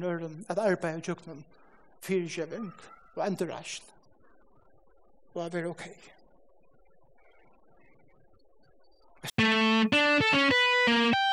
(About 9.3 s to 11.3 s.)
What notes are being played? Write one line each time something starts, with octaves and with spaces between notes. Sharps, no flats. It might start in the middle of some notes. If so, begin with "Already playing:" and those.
A3
D4
A4
C#4
B4
A#3
G5